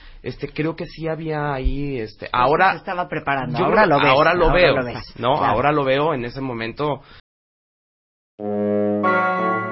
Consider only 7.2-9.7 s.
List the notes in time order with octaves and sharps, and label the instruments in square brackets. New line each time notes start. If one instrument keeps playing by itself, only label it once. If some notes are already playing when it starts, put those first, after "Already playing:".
[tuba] G#2
[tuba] F#3 [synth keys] C#6 F6 B6
[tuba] A2